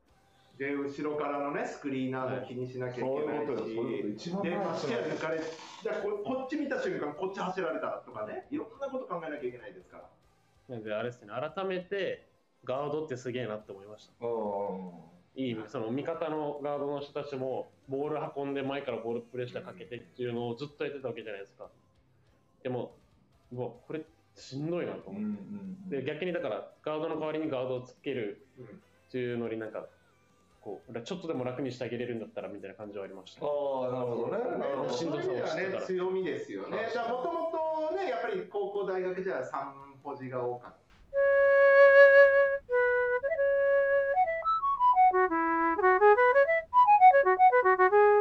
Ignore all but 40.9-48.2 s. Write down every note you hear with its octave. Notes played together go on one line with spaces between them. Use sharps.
C#5
B4
C#5
E5
C#5
F#5
E5
E6
C#6
B5
F#5
F#4
E4
G#4
F#4
G#4
B4
C#5
E5
B5
G#5
F#5
C#5
F#4
F#5
B4
F#4
F#4
G#4